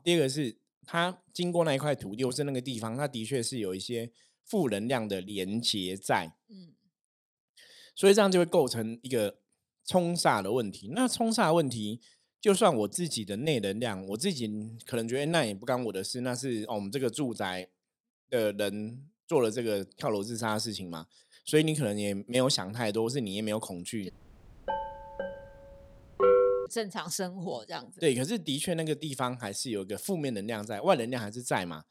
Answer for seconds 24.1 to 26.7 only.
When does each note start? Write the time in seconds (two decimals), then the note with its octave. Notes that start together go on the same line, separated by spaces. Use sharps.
24.68 C#5 A5
25.20 C#5
26.20 G4 B4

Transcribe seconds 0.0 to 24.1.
第二个是它经过那一块土地或是那个地方，它的确是有一些负能量的连接在，嗯，所以这样就会构成一个冲煞的问题。那冲煞问题，就算我自己的内能量，我自己可能觉得那也不干我的事，那是哦我们这个住宅的人做了这个跳楼自杀的事情嘛，所以你可能也没有想太多，或是你也没有恐就惧。